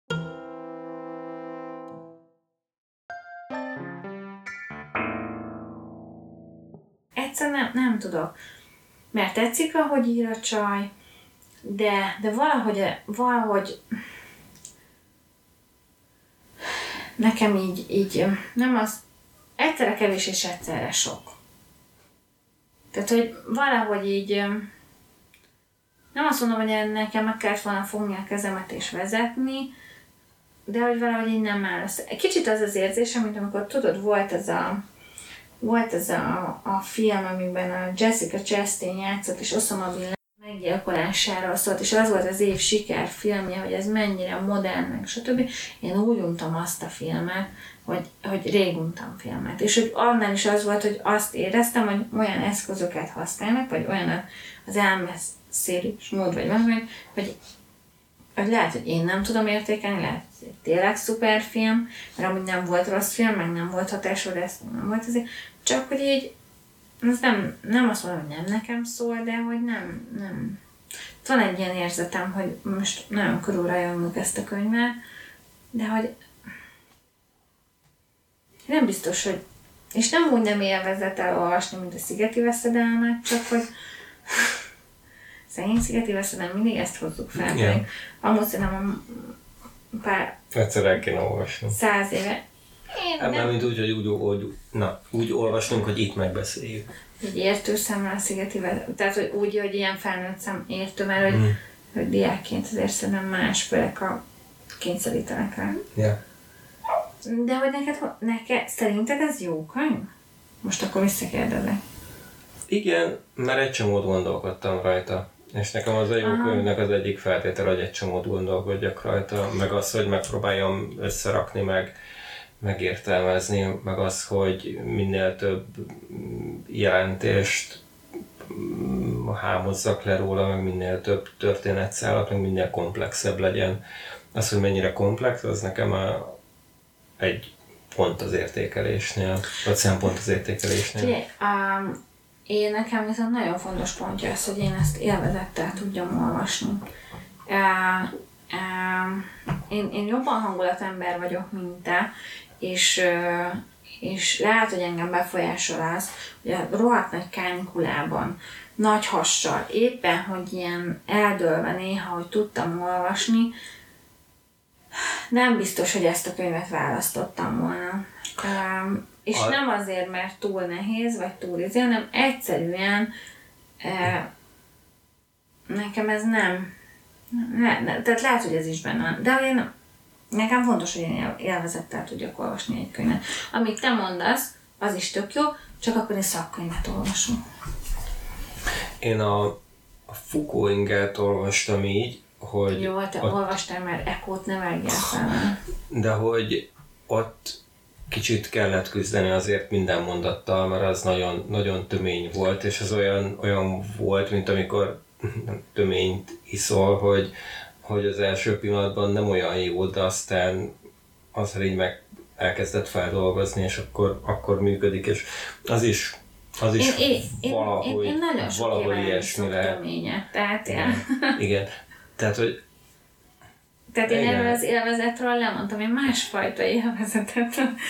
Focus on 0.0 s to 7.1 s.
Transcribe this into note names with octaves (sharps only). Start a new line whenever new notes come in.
E3 C4 A#4
F5 G6
C4 D5 D#5 A5 A6
C#3 F3
G3
F6 A6 B6 C#7 D7
D2
E2 A2 E3 A#3 D#4 F4